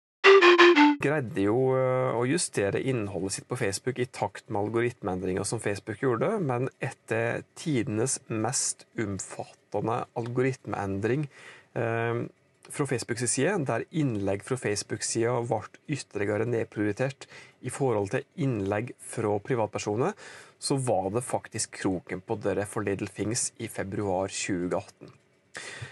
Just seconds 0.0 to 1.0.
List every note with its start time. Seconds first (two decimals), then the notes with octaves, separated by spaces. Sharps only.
0.25 G4
0.41 F4
0.58 F4
0.75 D4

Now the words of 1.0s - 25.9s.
greide jo eh, å justere innholdet sitt på Facebook i takt med algoritmeendringer som Facebook gjorde, men etter tidenes mest omfattende algoritmeendring eh, fra Facebooks side, der innlegg fra Facebook-sida ble ytterligere nedprioritert i forhold til innlegg fra privatpersoner, så var det faktisk kroken på døra for Little Things i februar 2018.